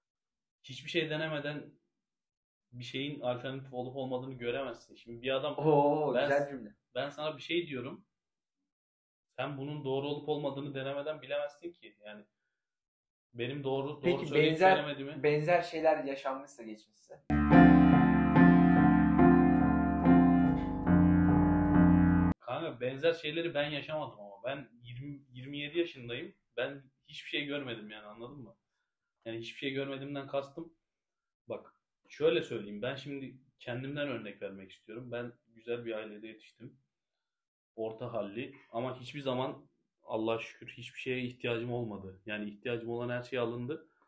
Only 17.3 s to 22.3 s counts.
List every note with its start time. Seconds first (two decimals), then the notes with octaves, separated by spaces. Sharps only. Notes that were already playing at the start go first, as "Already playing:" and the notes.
Already playing: D2
17.51 D3 F3 C4 F4
17.93 D2
18.35 D3 F3 C4 F4
18.76 D2
19.18 D3 F3 C4 F4
19.61 D2
20.02 D3 F3 C4 F4
20.44 G1
20.87 F2 D3
21.28 G1
21.70 F2 D3